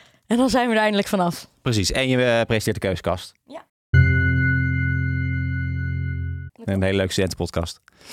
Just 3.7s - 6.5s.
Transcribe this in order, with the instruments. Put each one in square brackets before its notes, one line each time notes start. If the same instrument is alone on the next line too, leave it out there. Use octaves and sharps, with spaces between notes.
[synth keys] F2 C3 F#6 C7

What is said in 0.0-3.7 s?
En dan zijn we er eindelijk vanaf. Precies. En je uh, presenteert de Keuskast. Ja.